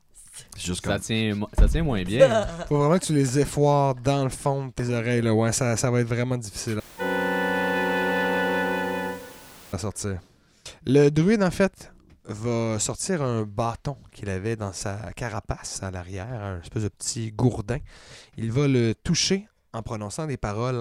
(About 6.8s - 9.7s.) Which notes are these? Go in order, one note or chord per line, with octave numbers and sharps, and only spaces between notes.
F#2 F#3 C4 B4 A5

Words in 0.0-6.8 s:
Ça tient, ça tient moins bien. Faut vraiment que tu les effoires dans le fond de tes oreilles. Là. Ouais, ça, ça va être vraiment difficile